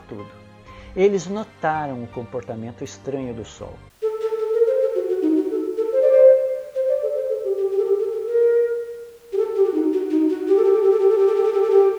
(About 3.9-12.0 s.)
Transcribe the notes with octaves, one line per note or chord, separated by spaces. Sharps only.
A4
A4
A4
A#4
C5
A4
F#4
F#4
D#4
F#4
A4
A4
C5
D5
C5
C5
D5
A4
C5
A4
G4
G4
G4
A4
G4
A4
A4
A#4
G4
A4
G4
F#4
D#4
F#4
D#4
F#4
G4
A4
G4
A4
G4
A4
G4
A4
G4
A4
G4
A4
G4
A4
G4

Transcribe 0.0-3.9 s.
tudo. Eles notaram o comportamento estranho do Sol,